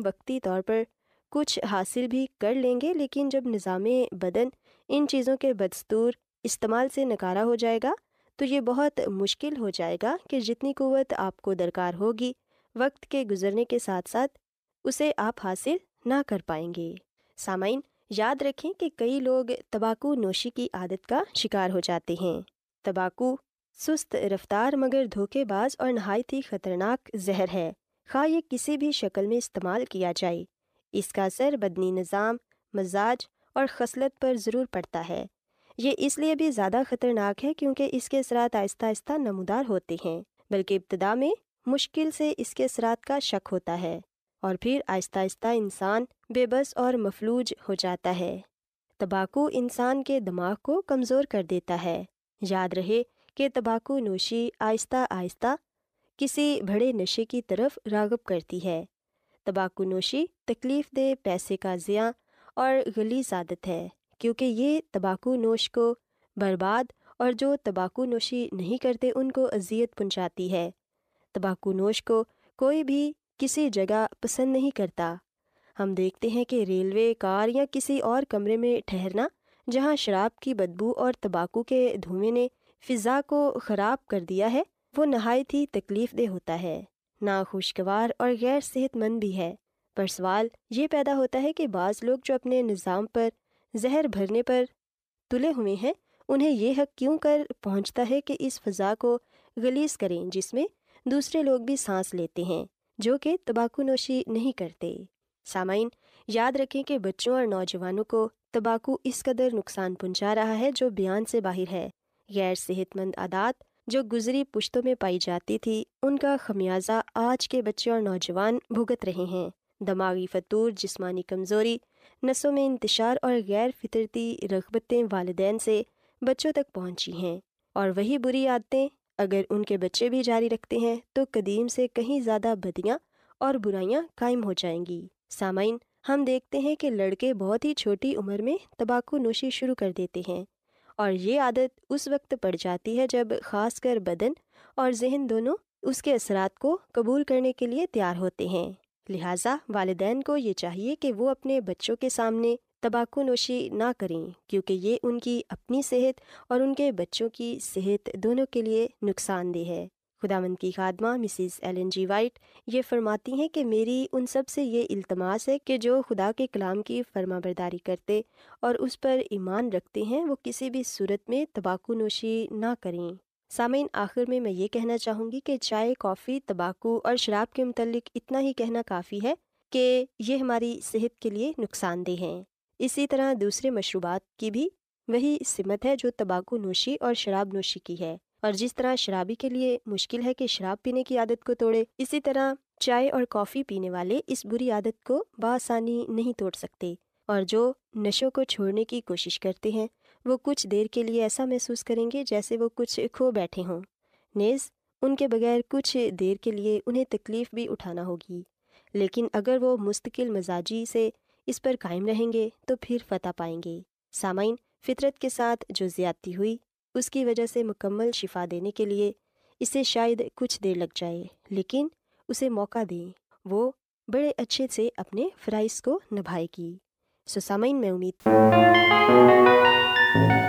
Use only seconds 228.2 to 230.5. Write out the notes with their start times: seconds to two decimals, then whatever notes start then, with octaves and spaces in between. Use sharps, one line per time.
228.26 A2
228.52 F4
228.74 C6
228.91 G#4
229.08 B2
229.28 F#4
229.46 B4
229.65 A#5
229.96 A6
230.14 A1
230.30 F#5